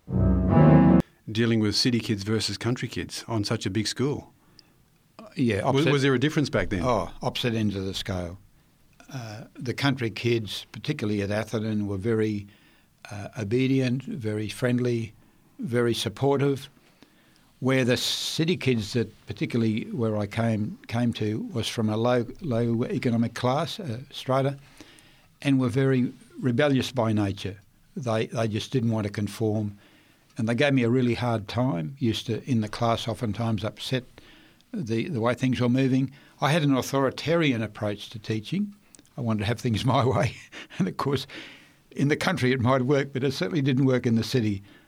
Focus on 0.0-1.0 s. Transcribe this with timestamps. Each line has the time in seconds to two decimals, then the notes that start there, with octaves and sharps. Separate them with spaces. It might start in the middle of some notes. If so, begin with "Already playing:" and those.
0.11 C2 F#2
0.48 D#2 D3 E3 F#3 B3 C4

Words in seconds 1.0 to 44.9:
dealing with city kids versus country kids on such a big school? Yeah, Was, was there a difference back then? oh, opposite ends of the scale. Uh, the country kids, particularly at Atherton, were very uh, obedient, very friendly, very supportive. Where the city kids, that particularly where I came came to, was from a low low economic class, uh, strata, and were very rebellious by nature. They they just didn't want to conform, and they gave me a really hard time. Used to in the class oftentimes upset the the way things were moving. I had an authoritarian approach to teaching. I wanted to have things my way, and of course, in the country it might work, but it certainly didn't work in the city.